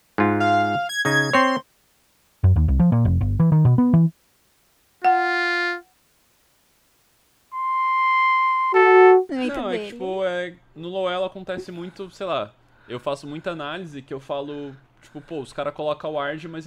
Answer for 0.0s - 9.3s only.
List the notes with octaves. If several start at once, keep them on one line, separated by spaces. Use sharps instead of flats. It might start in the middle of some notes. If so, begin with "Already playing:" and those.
G#2 F4
F5
G#6
C#3 D#4 G#6
C4 C#5 C6
F#2
D#2
C2
F3
A#2
F1
G1
E3
D#3
B2
B3
E3
F4 F#5
C6
F#4 A4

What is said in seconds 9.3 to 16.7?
Não, é que, dele. tipo, é, no low elo acontece muito, sei lá, eu faço muita análise que eu falo, tipo, pô, os caras colocam o ward, mas